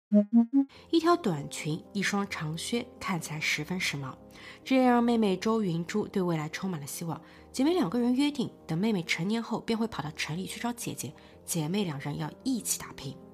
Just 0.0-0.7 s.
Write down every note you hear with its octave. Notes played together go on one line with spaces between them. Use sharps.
G#3
A#3
C#4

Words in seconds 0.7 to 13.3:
一条短裙，一双长靴，看起来十分时髦。这也让妹妹周云珠对未来充满了希望。姐妹两个人约定，等妹妹成年后便会跑到城里去找姐姐，姐妹两人要一起打拼。